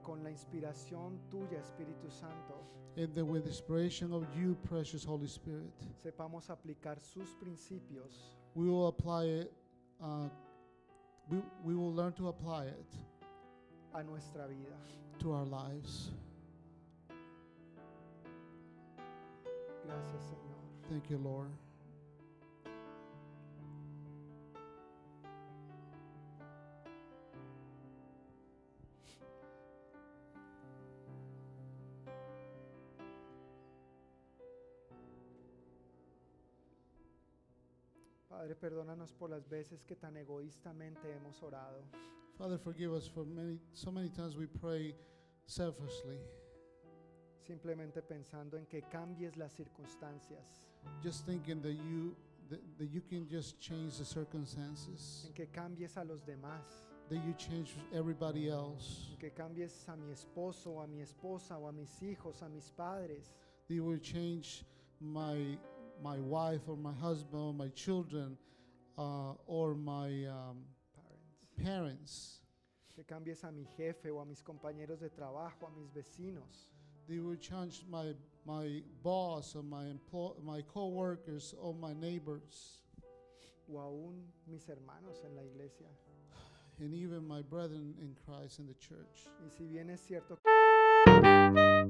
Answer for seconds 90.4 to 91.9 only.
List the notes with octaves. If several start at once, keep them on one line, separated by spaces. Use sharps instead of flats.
A4
D#1 D#2 F#3 A#4
G2 G4
D#5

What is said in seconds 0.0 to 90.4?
con la inspiración tuya, Espíritu Santo, And that with the inspiration of you, precious Holy Spirit, sepamos aplicar sus principios we will apply it. Uh, we, we will learn to apply it a nuestra vida. to our lives. Gracias, Señor. Thank you, Lord. Padre, perdónanos por las veces que tan egoístamente hemos orado. Father, forgive us for many, so many times we pray selfishly, simplemente pensando en que cambies las circunstancias, just thinking that you that, that you can just change the circumstances, en que cambies a los demás, that you change everybody else, en que cambies a mi esposo a mi esposa o a mis hijos, a mis padres, that you will change my my wife or my husband or my children uh, or my um, parents, parents. que cambies a mi jefe o a mis compañeros de trabajo, a mis vecinos, They will change my my boss or my my coworkers or my neighbors o aún mis hermanos en la iglesia. and even my brethren in Christ in the church. Y si bien es cierto